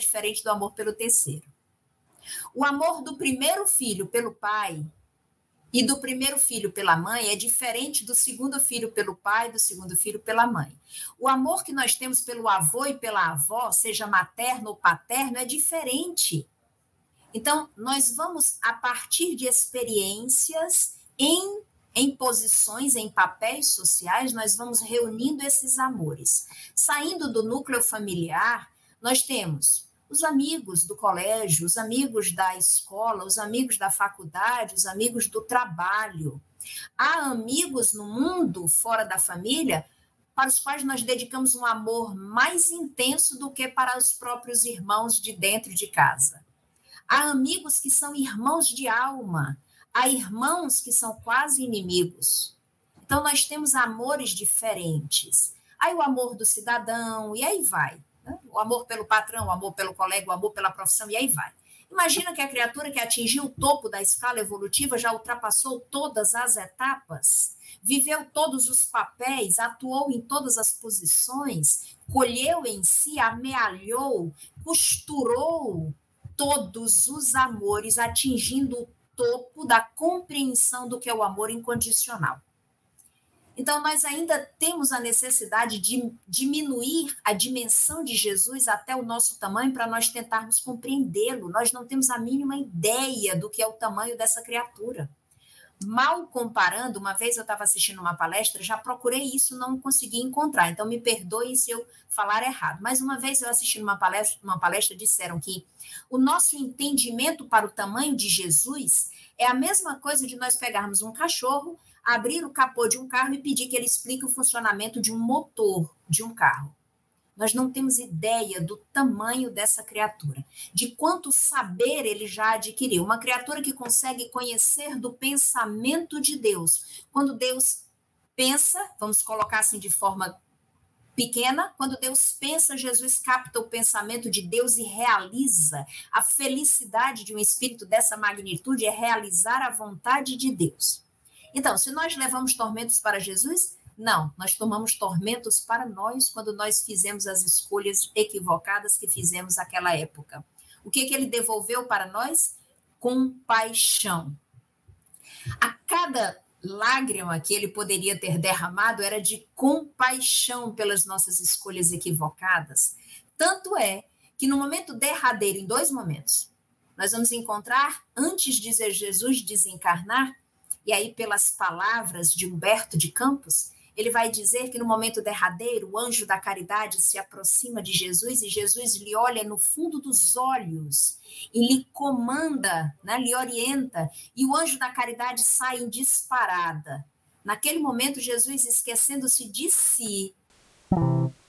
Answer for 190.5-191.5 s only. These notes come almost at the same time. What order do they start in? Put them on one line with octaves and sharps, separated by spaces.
F#3 E3 C3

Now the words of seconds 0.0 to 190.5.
diferente do amor pelo terceiro. O amor do primeiro filho pelo pai e do primeiro filho pela mãe é diferente do segundo filho pelo pai, do segundo filho pela mãe. O amor que nós temos pelo avô e pela avó, seja materno ou paterno, é diferente. Então, nós vamos, a partir de experiências em, em posições, em papéis sociais, nós vamos reunindo esses amores. Saindo do núcleo familiar, nós temos os amigos do colégio, os amigos da escola, os amigos da faculdade, os amigos do trabalho. Há amigos no mundo fora da família para os quais nós dedicamos um amor mais intenso do que para os próprios irmãos de dentro de casa. Há amigos que são irmãos de alma, há irmãos que são quase inimigos. Então nós temos amores diferentes. Aí o amor do cidadão, e aí vai. Né? O amor pelo patrão, o amor pelo colega, o amor pela profissão, e aí vai. Imagina que a criatura que atingiu o topo da escala evolutiva já ultrapassou todas as etapas, viveu todos os papéis, atuou em todas as posições, colheu em si, amealhou, costurou todos os amores, atingindo o topo da compreensão do que é o amor incondicional. Então, nós ainda temos a necessidade de diminuir a dimensão de Jesus até o nosso tamanho para nós tentarmos compreendê-lo. Nós não temos a mínima ideia do que é o tamanho dessa criatura. Mal comparando, uma vez eu estava assistindo uma palestra, já procurei isso, não consegui encontrar, então me perdoem se eu falar errado. Mas uma vez eu assisti uma palestra, uma palestra disseram que o nosso entendimento para o tamanho de Jesus é a mesma coisa de nós pegarmos um cachorro, abrir o capô de um carro e pedir que ele explique o funcionamento de um motor de um carro. Nós não temos ideia do tamanho dessa criatura, de quanto saber ele já adquiriu. Uma criatura que consegue conhecer do pensamento de Deus. Quando Deus pensa, vamos colocar assim de forma pequena, quando Deus pensa, Jesus capta o pensamento de Deus e realiza. A felicidade de um espírito dessa magnitude é realizar a vontade de Deus. Então, se nós levamos tormentos para Jesus, não, nós tomamos tormentos para nós quando nós fizemos as escolhas equivocadas que fizemos naquela época. O que, que ele devolveu para nós? Compaixão. A cada lágrima que ele poderia ter derramado era de compaixão pelas nossas escolhas equivocadas. Tanto é que no momento derradeiro, em dois momentos, nós vamos encontrar, antes de Jesus desencarnar, e aí pelas palavras de Humberto de Campos, ele vai dizer que no momento derradeiro, o anjo da caridade se aproxima de Jesus e Jesus lhe olha no fundo dos olhos e lhe comanda, né, lhe orienta, e o anjo da caridade sai em disparada. Naquele momento, Jesus, esquecendo-se de si,